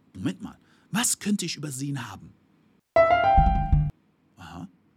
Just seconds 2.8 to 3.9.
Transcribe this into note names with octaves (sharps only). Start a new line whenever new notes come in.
E5
F5
G5
D3
E3
D3
D3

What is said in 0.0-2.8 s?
Moment mal, was könnte ich übersehen haben?